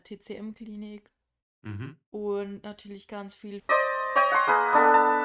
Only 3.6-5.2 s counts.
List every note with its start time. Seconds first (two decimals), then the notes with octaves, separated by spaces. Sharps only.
3.69 C5 D5 D#5
4.16 C#5 D#5 G5
4.32 F#5 C6
4.47 A#3 G#4 B4
4.73 B3 D4 A4
4.94 A5